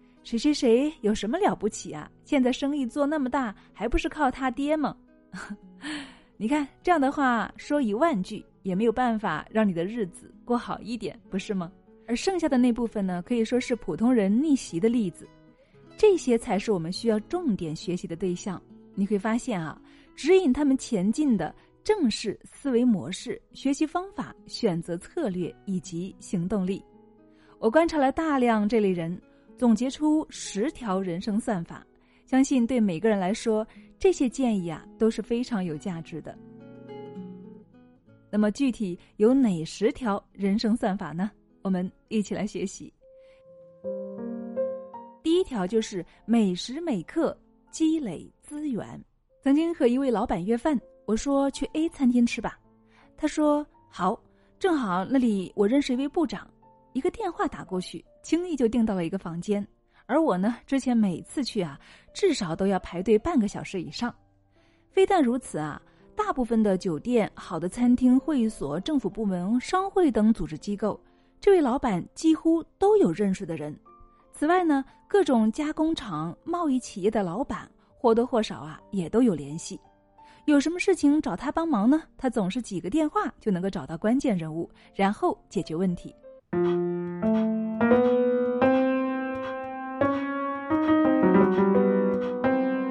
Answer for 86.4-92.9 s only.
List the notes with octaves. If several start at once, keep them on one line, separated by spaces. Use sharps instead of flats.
F3
A3
A#3
B3
C4
C#4
D#4
D#4
C4
F#3
G3
F#3
G3
B3
C4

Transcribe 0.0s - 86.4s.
谁谁谁有什么了不起啊？现在生意做那么大，还不是靠他爹吗？你看这样的话说一万句也没有办法让你的日子过好一点，不是吗？而剩下的那部分呢，可以说是普通人逆袭的例子，这些才是我们需要重点学习的对象。你会发现啊，指引他们前进的正是思维模式、学习方法、选择策略以及行动力。我观察了大量这类人。总结出十条人生算法，相信对每个人来说，这些建议啊都是非常有价值的。那么具体有哪十条人生算法呢？我们一起来学习。第一条就是每时每刻积累资源。曾经和一位老板约饭，我说去 A 餐厅吃吧，他说好，正好那里我认识一位部长，一个电话打过去。轻易就订到了一个房间，而我呢，之前每次去啊，至少都要排队半个小时以上。非但如此啊，大部分的酒店、好的餐厅、会所、政府部门、商会等组织机构，这位老板几乎都有认识的人。此外呢，各种加工厂、贸易企业的老板或多或少啊，也都有联系。有什么事情找他帮忙呢？他总是几个电话就能够找到关键人物，然后解决问题。